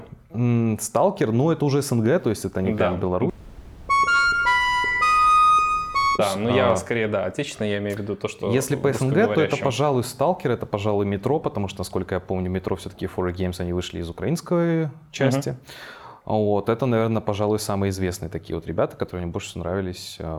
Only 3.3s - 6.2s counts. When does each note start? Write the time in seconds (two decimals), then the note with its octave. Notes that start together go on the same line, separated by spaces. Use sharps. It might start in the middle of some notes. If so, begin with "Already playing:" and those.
3.90 C#6
4.08 F6
4.46 B5
5.02 D#6
5.95 C#6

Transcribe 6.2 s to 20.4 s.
Да, но я А, скорее, да, отечественный, я имею в виду то, что... Если по СНГ, то это, пожалуй, Сталкер, это, пожалуй, Метро, потому что, насколько я помню, Метро все-таки Four Games, они вышли из украинской части. Вот, это, наверное, пожалуй, самые известные такие вот ребята, которые мне больше всего нравились, а,